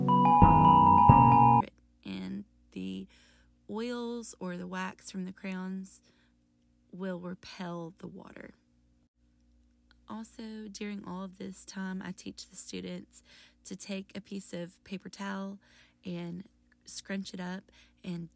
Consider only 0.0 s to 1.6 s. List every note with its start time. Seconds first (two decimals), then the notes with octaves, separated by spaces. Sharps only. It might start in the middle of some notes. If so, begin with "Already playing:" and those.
Already playing: C#3 F#3 B3
0.08 B5
0.25 G#5
0.42 F#2 D#3 G#3 B3 A#5
0.65 B5
0.87 A#5
0.98 G#5
1.09 B2 A#3 C#4 A#5
1.32 G#5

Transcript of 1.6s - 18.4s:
it. And the oils or the wax from the crayons will repel the water. Also, during all of this time, I teach the students to take a piece of paper towel and scrunch it up and